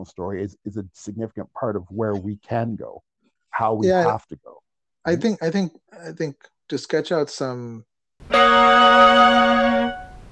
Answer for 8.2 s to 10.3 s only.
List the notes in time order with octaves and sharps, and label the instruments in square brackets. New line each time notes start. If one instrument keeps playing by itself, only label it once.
[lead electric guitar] A#3 [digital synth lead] C#5 [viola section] F#5 [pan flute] D#6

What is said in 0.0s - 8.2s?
story is is a significant part of where we can go, how we yeah, have to go. I think I think I think to sketch out some